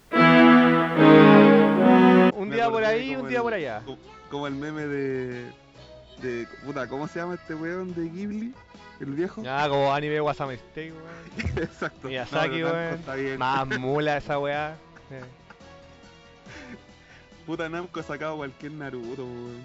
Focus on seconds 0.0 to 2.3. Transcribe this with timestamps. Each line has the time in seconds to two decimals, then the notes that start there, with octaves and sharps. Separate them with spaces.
0.14 E3 B3 E4
0.96 D#3 G#3 C#4 D#4
1.78 F#3 B3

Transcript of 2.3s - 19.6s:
un día por ahí un día el- por allá. Como, como el meme de. de. Puta, ¿cómo se llama este weón de Ghibli? ¿El viejo? Ya, como anime Wasame Steak, weón. Exacto. Miyazaki, No, weón. Está bien. Más mula esa weá. Puta Namco ha sacado cualquier Naruto, weón.